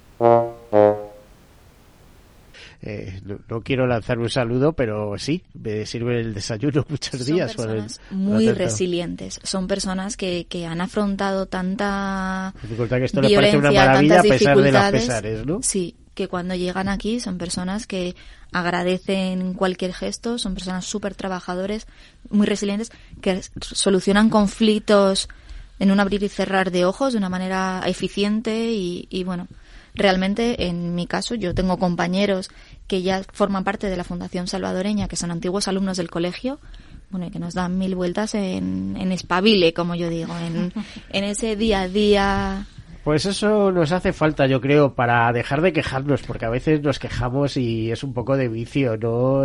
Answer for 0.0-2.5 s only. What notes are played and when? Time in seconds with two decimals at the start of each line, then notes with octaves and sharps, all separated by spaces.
0.21 A#2
0.73 G#2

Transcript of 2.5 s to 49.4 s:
eh, no, quiero lanzar un saludo, pero sí, me sirve el desayuno muchos días. Son personas muy resilientes. Son personas que, que han afrontado tanta dificultad que esto le parece una maravilla a pesar de los pesares, ¿no? Sí, que cuando llegan aquí son personas que agradecen cualquier gesto, son personas súper trabajadores, muy resilientes, que solucionan conflictos en un abrir y cerrar de ojos de una manera eficiente y, y bueno, realmente en mi caso yo tengo compañeros que ya forman parte de la Fundación Salvadoreña, que son antiguos alumnos del colegio, bueno, y que nos dan mil vueltas en, en espabile, como yo digo, en, en ese día a día pues eso nos hace falta, yo creo, para dejar de quejarnos, porque a veces nos quejamos y es un poco de vicio, ¿no?